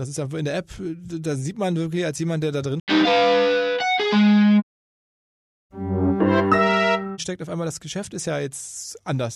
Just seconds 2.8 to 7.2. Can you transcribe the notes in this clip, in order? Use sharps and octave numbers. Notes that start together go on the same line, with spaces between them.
G3 D#4
B4 F5
F#5
G#4
G#3
F#2 G3
G2 E4 C5
A#4 E5 E6 A#6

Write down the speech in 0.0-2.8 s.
Das ist einfach in der App, da sieht man wirklich als jemand, der da drin